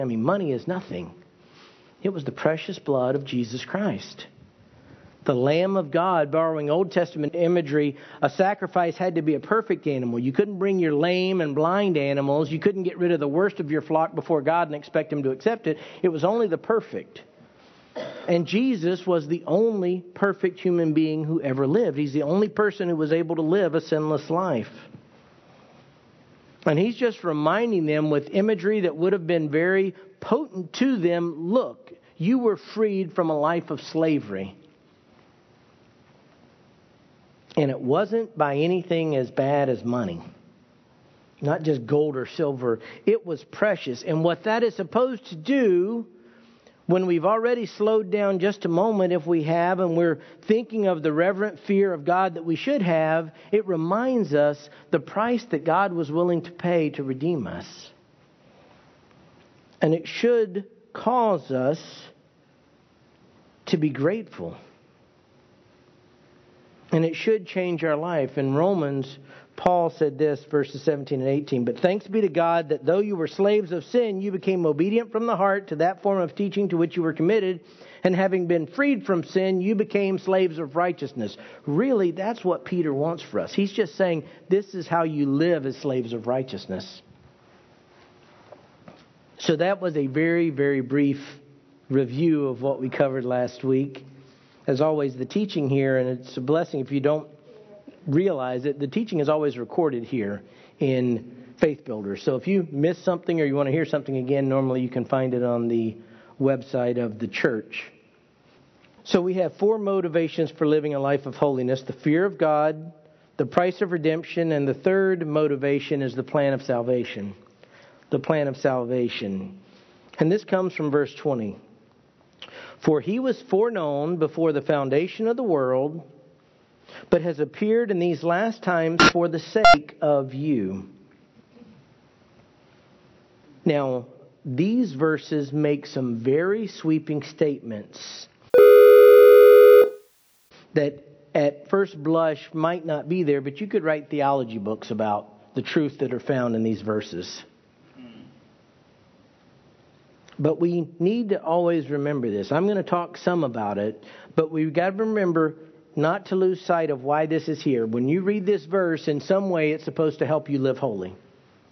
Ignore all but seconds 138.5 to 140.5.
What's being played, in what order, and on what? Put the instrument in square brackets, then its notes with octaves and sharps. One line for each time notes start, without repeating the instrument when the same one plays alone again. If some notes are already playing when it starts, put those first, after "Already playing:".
[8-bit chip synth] G#4 B4